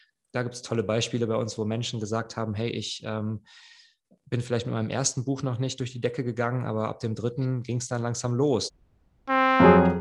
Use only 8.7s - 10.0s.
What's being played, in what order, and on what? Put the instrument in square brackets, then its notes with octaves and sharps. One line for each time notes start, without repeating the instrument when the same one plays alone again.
[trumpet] C4
[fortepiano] F2 F#3 G#4